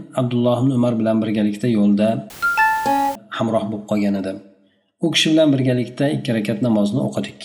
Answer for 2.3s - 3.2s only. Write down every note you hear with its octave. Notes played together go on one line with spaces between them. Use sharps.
F6
A5 A6
C#4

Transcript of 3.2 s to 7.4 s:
hamroh bo'lib qolgan edim u kishi bilan birgalikda ikki rakat namozni o'qidik